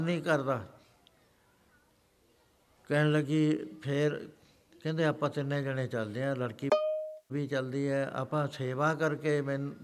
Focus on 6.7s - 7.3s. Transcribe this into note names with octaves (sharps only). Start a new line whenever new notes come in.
D#5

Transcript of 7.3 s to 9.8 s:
ਵੀ ਚੱਲਦੀ ਹੈ, ਆਪਾਂ ਸੇਵਾ ਕਰਕੇ ਮੈਨੂੰ